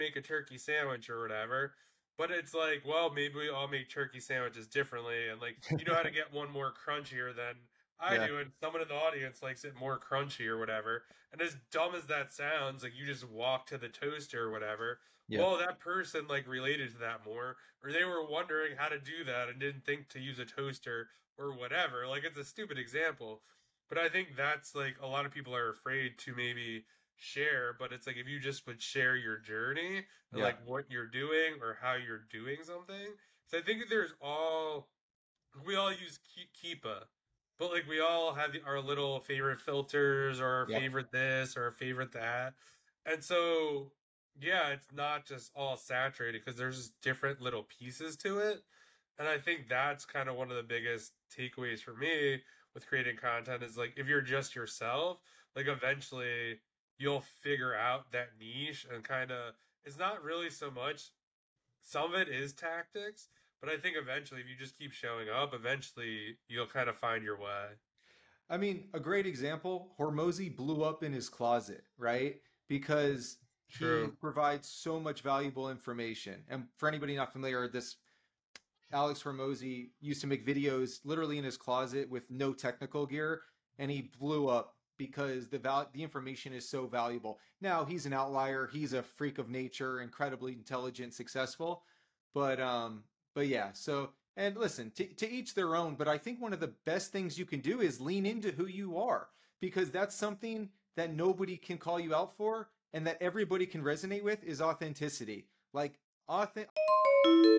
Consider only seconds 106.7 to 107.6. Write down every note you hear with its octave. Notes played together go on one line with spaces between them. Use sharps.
D#5
C6
C#5
E4
A4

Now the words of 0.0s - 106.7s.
make a turkey sandwich or whatever. But it's like, well, maybe we all make turkey sandwiches differently, and like you know how to get one more crunchier than I yeah. do, and someone in the audience likes it more crunchy or whatever. And as dumb as that sounds, like you just walk to the toaster or whatever. Yeah. Well, that person like related to that more, or they were wondering how to do that and didn't think to use a toaster or whatever. Like it's a stupid example, but I think that's like a lot of people are afraid to maybe share. But it's like if you just would share your journey, yeah. like what you're doing or how you're doing something. So I think there's all we all use Keepa but like we all have our little favorite filters or our yep. favorite this or our favorite that. And so, yeah, it's not just all saturated because there's just different little pieces to it. And I think that's kind of one of the biggest takeaways for me with creating content is like if you're just yourself, like eventually you'll figure out that niche and kind of it's not really so much some of it is tactics, but I think eventually, if you just keep showing up, eventually you'll kind of find your way. I mean, a great example Hormozi blew up in his closet, right? Because True. he provides so much valuable information. And for anybody not familiar, this Alex Hormozi used to make videos literally in his closet with no technical gear, and he blew up because the val- the information is so valuable. Now he's an outlier. He's a freak of nature, incredibly intelligent, successful. But um, but yeah, so and listen, to, to each their own, but I think one of the best things you can do is lean into who you are because that's something that nobody can call you out for and that everybody can resonate with is authenticity. Like authentic